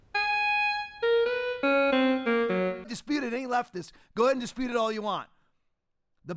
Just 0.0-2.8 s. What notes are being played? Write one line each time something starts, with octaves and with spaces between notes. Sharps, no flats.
G#5
A#4
B4
C#4
C4
A#3
F#3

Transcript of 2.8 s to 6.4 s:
and dispute it. Any leftist, go ahead and dispute it all you want. The